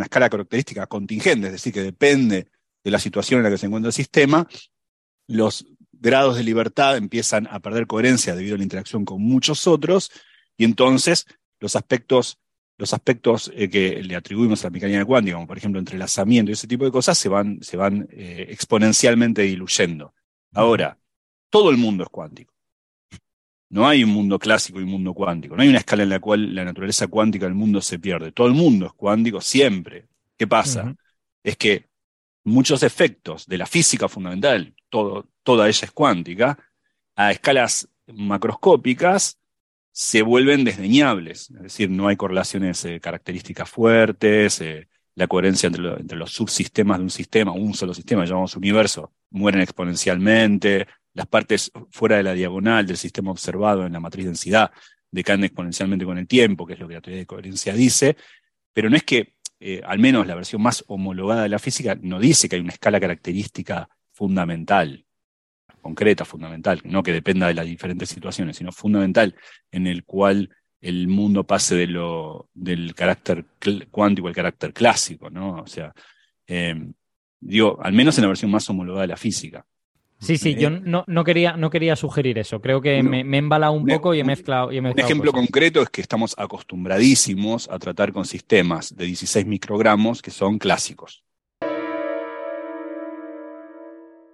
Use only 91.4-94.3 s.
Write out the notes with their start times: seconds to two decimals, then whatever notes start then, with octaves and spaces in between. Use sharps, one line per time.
91.62 D#4 E4 A#4 C#5 D5 E5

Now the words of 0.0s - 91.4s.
a una escala característica contingente, es decir, que depende de la situación en la que se encuentra el sistema, los grados de libertad empiezan a perder coherencia debido a la interacción con muchos otros, y entonces los aspectos, los aspectos eh, que le atribuimos a la mecánica cuántica, como por ejemplo entrelazamiento y ese tipo de cosas, se van, se van eh, exponencialmente diluyendo. Ahora, todo el mundo es cuántico. No hay un mundo clásico y un mundo cuántico. No hay una escala en la cual la naturaleza cuántica del mundo se pierde. Todo el mundo es cuántico siempre. ¿Qué pasa? Uh -huh. Es que muchos efectos de la física fundamental, todo, toda ella es cuántica, a escalas macroscópicas se vuelven desdeñables. Es decir, no hay correlaciones eh, características fuertes, eh, la coherencia entre, lo, entre, los subsistemas de un sistema, un solo sistema, llamamos universo, mueren exponencialmente, las partes fuera de la diagonal del sistema observado en la matriz densidad decaen exponencialmente con el tiempo, que es lo que la teoría de coherencia dice, pero no es que, eh, al menos la versión más homologada de la física, no dice que hay una escala característica fundamental, concreta, fundamental, no que dependa de las diferentes situaciones, sino fundamental en el cual el mundo pase de lo, del carácter cuántico al carácter clásico, ¿no? O sea, eh, digo, al menos en la versión más homologada de la física. Sí, sí, yo no, no, quería, no quería sugerir eso. Creo que me, me, he embalado un poco y he mezclado. Y he mezclado un ejemplo cosas. concreto es que estamos acostumbradísimos a tratar con sistemas de 16 microgramos que son clásicos.